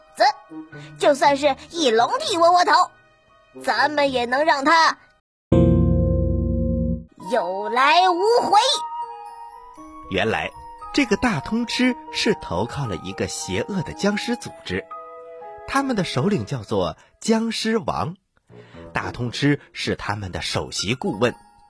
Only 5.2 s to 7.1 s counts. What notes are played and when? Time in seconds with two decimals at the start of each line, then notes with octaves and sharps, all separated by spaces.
5.52 B1 F2 E3 F3 A#3 C5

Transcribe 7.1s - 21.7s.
有来无回。原来，这个大通吃是投靠了一个邪恶的僵尸组织，他们的首领叫做僵尸王。大通吃是他们的首席顾问，